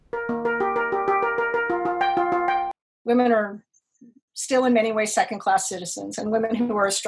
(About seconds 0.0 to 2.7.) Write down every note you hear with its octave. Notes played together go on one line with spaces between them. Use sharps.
A#4
A#3
A#4
G4
A#4
G4
G4
A#4
A#4
A#4
F4
F4
G5
F4
F4
G5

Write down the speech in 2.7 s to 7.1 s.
women are still in many ways second class citizens and women who are